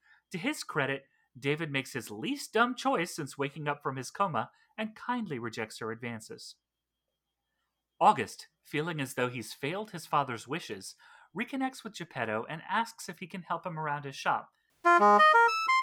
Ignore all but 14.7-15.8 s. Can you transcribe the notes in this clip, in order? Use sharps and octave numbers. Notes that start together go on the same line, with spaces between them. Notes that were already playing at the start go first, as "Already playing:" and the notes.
F4
G#3
D#5
A#4
E6
C6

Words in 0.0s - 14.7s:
To his credit, David makes his least dumb choice since waking up from his coma and kindly rejects her advances. August, feeling as though he's failed his father's wishes, reconnects with Geppetto and asks if he can help him around his shop